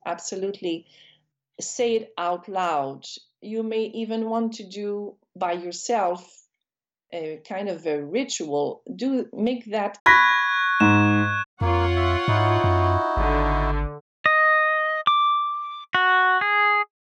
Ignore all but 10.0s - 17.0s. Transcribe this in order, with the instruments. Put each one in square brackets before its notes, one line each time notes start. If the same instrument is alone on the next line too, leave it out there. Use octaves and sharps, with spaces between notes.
[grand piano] B5 A#6 B6 [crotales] C#6 F#6 G#6
[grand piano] G#2 [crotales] E7
[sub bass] F2 [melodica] A#3 [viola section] F4 C#5 F#5
[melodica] E5
[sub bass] G#2 [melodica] D#4 E4 F#4
[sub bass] F#2
[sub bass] G#1 [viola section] D3
[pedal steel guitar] D#5
D6
F#4
G#4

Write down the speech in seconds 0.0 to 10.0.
absolutely. Say it out loud. You may even want to do by yourself a kind of a ritual, do make that